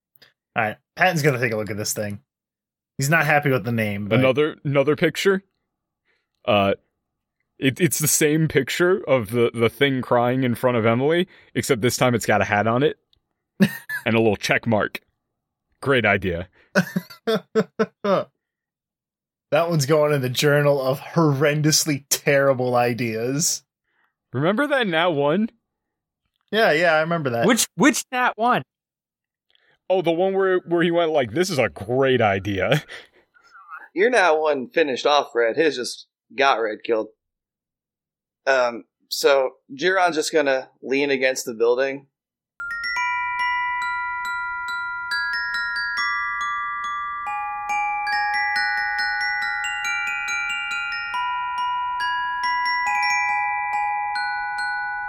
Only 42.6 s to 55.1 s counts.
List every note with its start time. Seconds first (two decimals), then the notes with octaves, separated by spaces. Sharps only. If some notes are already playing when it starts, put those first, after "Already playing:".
Already playing: F6
42.71 A#6
42.84 B6
42.96 B5 D7
43.39 B5 B6
43.82 F6
44.25 F6
44.68 F6
45.11 F6 G#6
45.33 A#6
45.54 F6 A#6
45.76 G#6
45.97 D6 B6
46.41 D6
46.84 D6
47.27 G#5
47.69 G#5 D7
48.07 G#6
48.12 G#5 A#6
48.34 B6
48.56 F#6 A#6
48.77 A#6
48.99 F#6 A#6
49.21 B6
49.42 F6 A#6
49.64 F7
49.85 F6 D7
50.07 D#7
50.28 F6 D7
50.50 F7
50.71 F6 D#7
50.92 A#6
51.14 B5
51.58 B5
52.00 B5 G#6
52.43 B5 B6
52.66 B6
52.86 G#5 D#7
52.95 D7
53.03 B6
53.10 D7
53.29 G#5
53.73 G#5
54.15 F#6
54.58 F#6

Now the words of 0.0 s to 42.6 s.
Alright, Patton's gonna take a look at this thing. He's not happy with the name, but Another another picture. Uh, it, it's the same picture of the the thing crying in front of Emily, except this time it's got a hat on it and a little check mark. Great idea. that one's going in the journal of horrendously terrible ideas. Remember that nat one? Yeah, yeah, I remember that. which which nat one? Oh, the one where where he went like, "This is a great idea." You're nat one finished off red. His just got red killed. Um, so Giron's just gonna lean against the building,